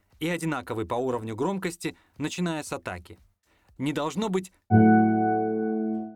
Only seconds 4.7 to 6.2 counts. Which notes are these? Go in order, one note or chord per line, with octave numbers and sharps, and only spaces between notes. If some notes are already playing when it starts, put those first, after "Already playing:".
Already playing: A2 F#3 F#5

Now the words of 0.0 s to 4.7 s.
и одинаковый по уровню громкости, начиная с атаки. Не должно быть